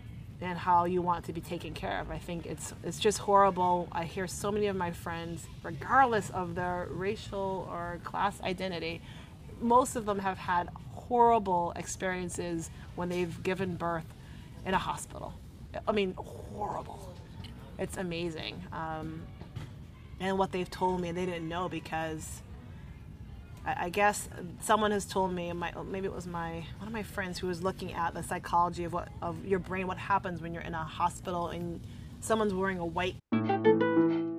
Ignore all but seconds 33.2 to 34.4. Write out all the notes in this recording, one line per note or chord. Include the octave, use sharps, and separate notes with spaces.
A2 E4
G4
E3 A3 A4
B4
E3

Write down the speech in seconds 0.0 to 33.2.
and how you want to be taken care of. I think it's it's just horrible. I hear so many of my friends, regardless of their racial or class identity, most of them have had horrible experiences when they've given birth in a hospital. I mean, horrible. It's amazing. Um, and what they've told me, they didn't know because I guess someone has told me, my, maybe it was my one of my friends who was looking at the psychology of what of your brain, what happens when you're in a hospital and someone's wearing a white